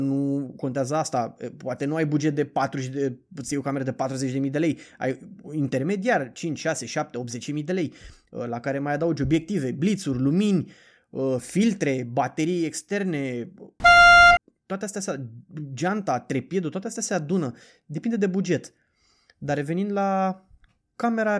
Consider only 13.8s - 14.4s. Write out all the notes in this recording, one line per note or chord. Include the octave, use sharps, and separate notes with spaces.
F5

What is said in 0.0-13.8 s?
nu contează asta. Poate nu ai buget de 40 de, îți o cameră de 40.000 de lei. Ai intermediar 5, 6, 7, 80.000 de lei uh, la care mai adaugi obiective, blițuri, lumini, uh, filtre, baterii externe,